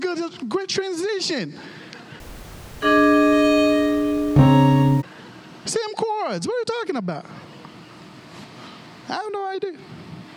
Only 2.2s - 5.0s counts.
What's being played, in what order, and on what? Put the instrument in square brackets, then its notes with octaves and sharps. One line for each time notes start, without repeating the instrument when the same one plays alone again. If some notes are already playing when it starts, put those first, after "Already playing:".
[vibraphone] D4 G#4 [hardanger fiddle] D#5
[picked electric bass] C#3 C4 [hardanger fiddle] C#5 A#5